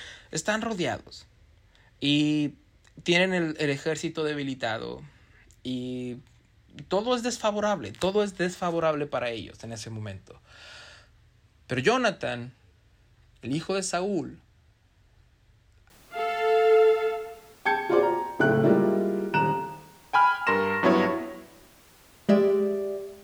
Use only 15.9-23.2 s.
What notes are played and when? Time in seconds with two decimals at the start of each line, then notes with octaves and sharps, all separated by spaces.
16.13 A4 F5
17.65 G5 A5 G6 G#6 C#7
17.89 F4 F#4 G#4 C5 D5
18.03 A#5
18.39 F#1 C#2 A2 A3 G5 F#6
18.63 G3 G#3 A#3 E4 F4
19.34 D#1 A#5 F#6 E7
20.13 G5 G#5 B5 F6
20.47 G2 A#4 C6 A#6 E7
20.83 G2 F#3 B3 E4 C#5
22.29 G#3 G4 D5 E5